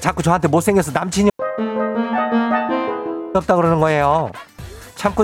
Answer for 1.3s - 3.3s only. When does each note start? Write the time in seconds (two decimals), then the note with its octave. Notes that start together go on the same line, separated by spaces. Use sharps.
1.39 C5 D#5
1.58 A3 A4
1.76 C5 D#5
1.95 A#3 A#4
2.13 D#5 F#5 A5
2.31 A#3 A#4
2.51 D#5 F#5 A5
2.69 C4 E4
2.88 G#4 B4
3.06 E4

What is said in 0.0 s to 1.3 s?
자꾸 저한테 못생겨서 남친이